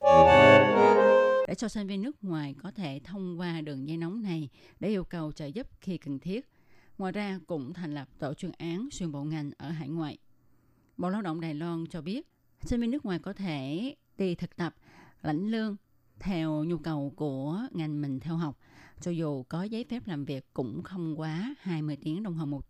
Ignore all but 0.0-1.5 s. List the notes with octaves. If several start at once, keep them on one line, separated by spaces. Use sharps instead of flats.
E2 C#5 D5 G#5
G#2 C3 C#5 F#5 A5
G#3 B3 A#4
C5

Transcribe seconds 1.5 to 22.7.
để cho sinh viên nước ngoài có thể thông qua đường dây nóng này để yêu cầu trợ giúp khi cần thiết. Ngoài ra cũng thành lập tổ chuyên án xuyên bộ ngành ở hải ngoại. Bộ Lao động Đài Loan cho biết sinh viên nước ngoài có thể đi thực tập, lãnh lương theo nhu cầu của ngành mình theo học, cho dù có giấy phép làm việc cũng không quá 20 tiếng đồng hồ một